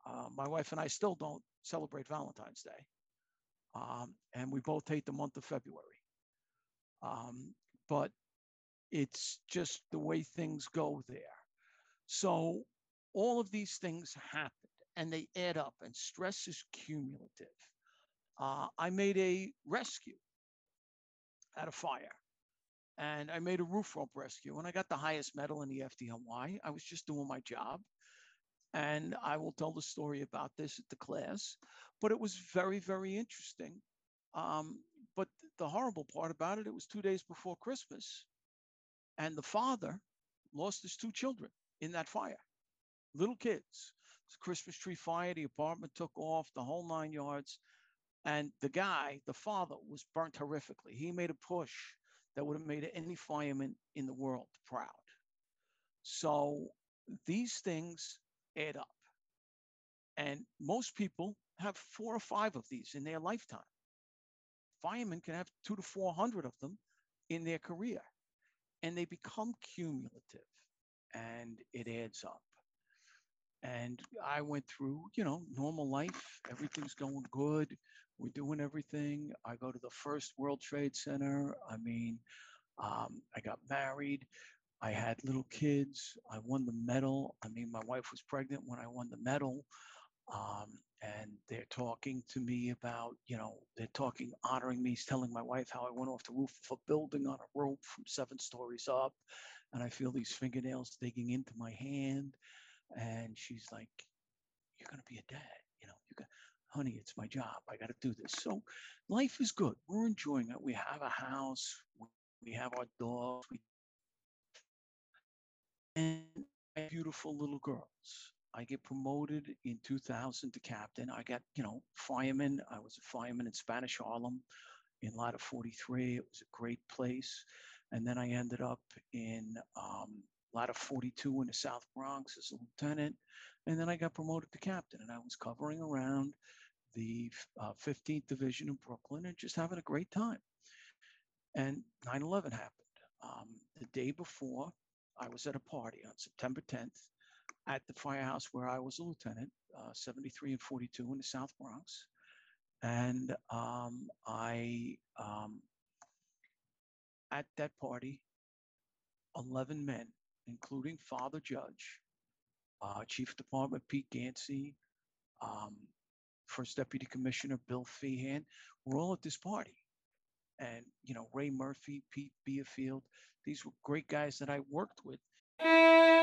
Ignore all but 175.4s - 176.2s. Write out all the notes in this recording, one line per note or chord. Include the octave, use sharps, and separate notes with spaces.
E4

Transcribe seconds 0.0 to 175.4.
Uh, my wife and I still don't celebrate Valentine's Day. Um, and we both hate the month of February. Um, but it's just the way things go there. So all of these things happened and they add up, and stress is cumulative. Uh, I made a rescue at a fire and I made a roof rope rescue and I got the highest medal in the FDNY. I was just doing my job. And I will tell the story about this at the class, but it was very, very interesting. Um, but the horrible part about it, it was two days before Christmas. And the father lost his two children in that fire, little kids. Christmas tree fire. The apartment took off, the whole nine yards. And the guy, the father, was burnt horrifically. He made a push that would have made any fireman in the world proud. So these things add up. And most people have four or five of these in their lifetime. Firemen can have two to 400 of them in their career, and they become cumulative and it adds up. And I went through, you know, normal life. Everything's going good. We're doing everything. I go to the first World Trade Center. I mean, um, I got married. I had little kids. I won the medal. I mean, my wife was pregnant when I won the medal. Um, and they're talking to me about, you know, they're talking, honoring me, telling my wife how I went off the roof of a building on a rope from seven stories up. And I feel these fingernails digging into my hand and she's like, You're going to be a dad. You know, you got, honey, it's my job. I got to do this. So life is good. We're enjoying it. We have a house, we have our dogs, we and beautiful little girls. I get promoted in 2000 to captain. I got, you know, fireman. I was a fireman in Spanish Harlem in Ladder 43. It was a great place. And then I ended up in um, Ladder 42 in the South Bronx as a lieutenant. And then I got promoted to captain and I was covering around the uh, 15th Division in Brooklyn and just having a great time. And 9 11 happened. Um, the day before, I was at a party on September 10th at the firehouse where I was a lieutenant, uh, 73 and 42 in the South Bronx. And um, I, um, at that party, 11 men including Father Judge, uh, Chief Department Pete Ganci, um, First Deputy Commissioner Bill Feehan, we're all at this party. And, you know, Ray Murphy, Pete Bielfeld, these were great guys that I worked with.